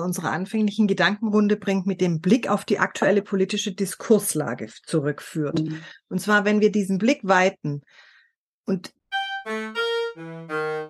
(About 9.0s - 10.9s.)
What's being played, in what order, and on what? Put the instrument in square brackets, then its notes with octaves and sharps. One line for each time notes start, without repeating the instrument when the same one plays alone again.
[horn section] G5
A3
A#4
E3
D#3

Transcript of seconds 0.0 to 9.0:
unserer anfänglichen Gedankenrunde bringt, mit dem Blick auf die aktuelle politische Diskurslage zurückführt. Mhm. Und zwar, wenn wir diesen Blick weiten, und